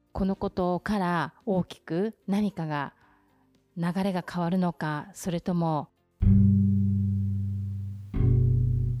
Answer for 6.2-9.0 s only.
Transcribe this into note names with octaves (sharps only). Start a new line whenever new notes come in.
G2 B2
F#1 B2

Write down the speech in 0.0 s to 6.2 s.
このことから大きく何かが流れが変わるのか、それとも